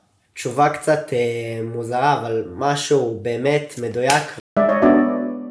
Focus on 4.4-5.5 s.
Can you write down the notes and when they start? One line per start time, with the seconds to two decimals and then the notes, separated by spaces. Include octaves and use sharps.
4.57 G#3 D5 E5
4.69 C#5 D#5
4.82 B3 D4 F#4 D5 E5